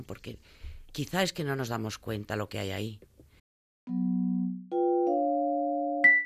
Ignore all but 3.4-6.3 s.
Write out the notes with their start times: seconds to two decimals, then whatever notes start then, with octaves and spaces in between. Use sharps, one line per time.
3.87 F#3 B3
4.72 F4 B4 G5
5.07 D4 C#5 F5
6.04 B6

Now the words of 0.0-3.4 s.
Porque quizá es que no nos damos cuenta lo que hay ahí,